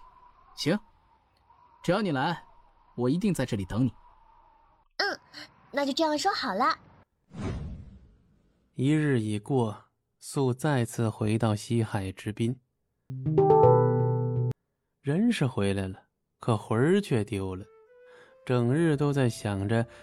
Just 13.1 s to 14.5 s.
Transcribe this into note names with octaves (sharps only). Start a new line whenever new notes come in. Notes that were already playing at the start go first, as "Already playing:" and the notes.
Already playing: C3
D#3
G4
A4
B2 B4
B2
B2